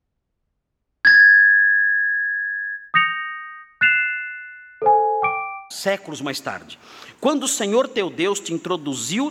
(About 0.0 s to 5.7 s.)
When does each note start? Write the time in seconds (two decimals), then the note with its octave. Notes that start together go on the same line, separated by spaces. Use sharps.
1.05 G#6 A6
2.94 D#6 G6 A#6 C#7 F7
3.81 F#6 A6 C7 E7 F7
4.82 A4 C5 G#5
5.22 G5 D6 D7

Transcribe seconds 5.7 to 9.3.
séculos mais tarde. Quando o Senhor teu Deus te introduziu,